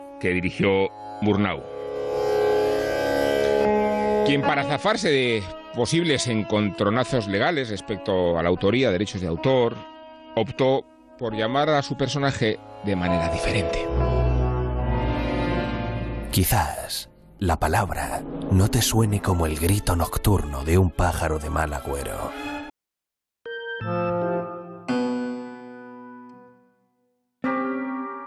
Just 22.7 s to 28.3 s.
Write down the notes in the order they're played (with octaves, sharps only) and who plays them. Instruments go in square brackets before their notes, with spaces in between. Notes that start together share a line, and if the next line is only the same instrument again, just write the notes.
[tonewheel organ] A#4 G6
[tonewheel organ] A2 A5 E6 [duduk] F3
[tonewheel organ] E4 G4
[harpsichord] B2 [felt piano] B3
[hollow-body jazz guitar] C4 [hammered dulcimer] C#4 G4 A#4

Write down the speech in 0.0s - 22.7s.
que dirigió Murnau. Quien para zafarse de posibles encontronazos legales respecto a la autoría, derechos de autor, optó por llamar a su personaje de manera diferente. Quizás la palabra no te suene como el grito nocturno de un pájaro de mal agüero,